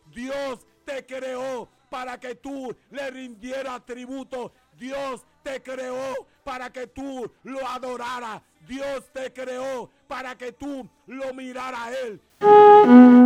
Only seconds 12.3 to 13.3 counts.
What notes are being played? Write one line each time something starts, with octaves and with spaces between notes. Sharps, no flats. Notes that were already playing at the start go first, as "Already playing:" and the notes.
G#4
B3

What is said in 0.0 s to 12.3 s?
Dios te creó para que tú le rindieras tributo. Dios te creó para que tú lo adoraras. Dios te creó para que tú lo miraras a Él.